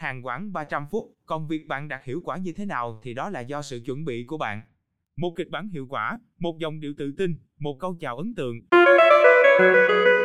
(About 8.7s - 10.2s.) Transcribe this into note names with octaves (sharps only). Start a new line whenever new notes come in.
F4
C#5
E5
D5
B4
C#5
F#3
B4
G#4
B4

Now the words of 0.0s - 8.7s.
hàng khoảng 300 phút, còn việc bạn đạt hiệu quả như thế nào thì đó là do sự chuẩn bị của bạn. Một kịch bản hiệu quả, một dòng điệu tự tin, một câu chào ấn tượng,